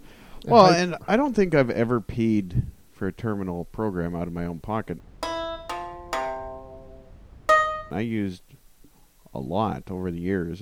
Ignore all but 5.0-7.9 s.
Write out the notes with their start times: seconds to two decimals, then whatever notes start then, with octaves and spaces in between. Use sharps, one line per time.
5.23 E4
5.69 F3
6.13 C3
7.49 D#5